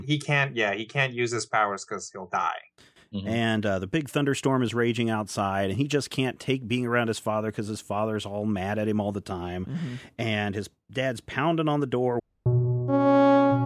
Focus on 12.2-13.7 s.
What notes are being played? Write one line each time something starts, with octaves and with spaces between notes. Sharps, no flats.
B2
C#4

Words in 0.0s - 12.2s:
him. He can't. Yeah, he can't use his powers because he'll die. Mhm. And uh, the big thunderstorm is raging outside, and he just can't take being around his father because his father's all mad at him all the time. Mm-hmm. And his dad's pounding on the door.